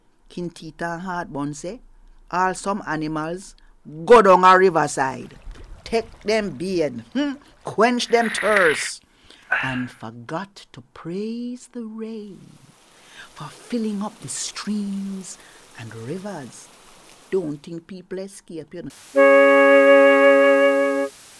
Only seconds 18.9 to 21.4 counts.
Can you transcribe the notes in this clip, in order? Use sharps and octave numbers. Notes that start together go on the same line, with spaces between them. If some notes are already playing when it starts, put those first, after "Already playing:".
C#4 G#4 C#5